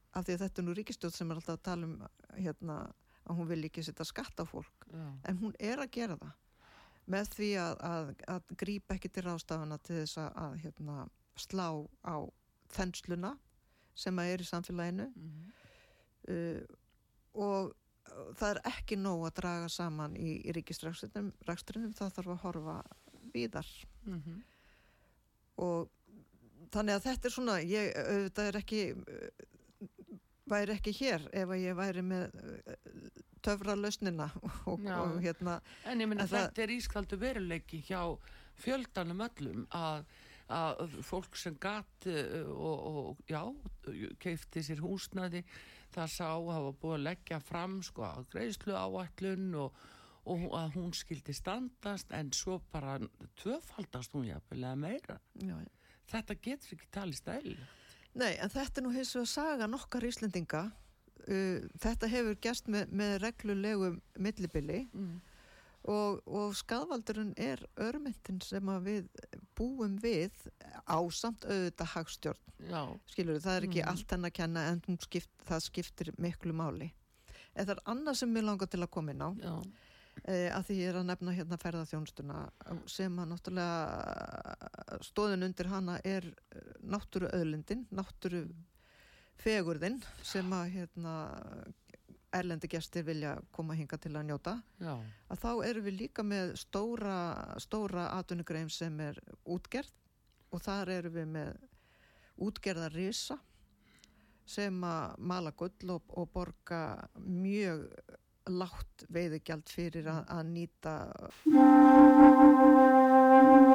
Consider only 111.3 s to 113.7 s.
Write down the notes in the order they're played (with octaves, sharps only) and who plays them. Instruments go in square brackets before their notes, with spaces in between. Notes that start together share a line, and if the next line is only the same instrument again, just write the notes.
[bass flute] D#4
[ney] C4 [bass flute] D4
[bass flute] C#4
D4
C#4